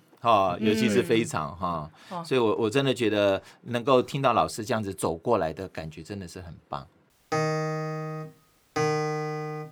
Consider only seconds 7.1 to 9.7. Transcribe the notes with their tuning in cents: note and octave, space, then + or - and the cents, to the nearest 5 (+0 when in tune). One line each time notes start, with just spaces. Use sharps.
D#3 +5
D#3 -30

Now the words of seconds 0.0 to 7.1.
哈，尤其是非常哈，所以我我真的觉得能够听到老师这样子走过来的感觉真的是很棒，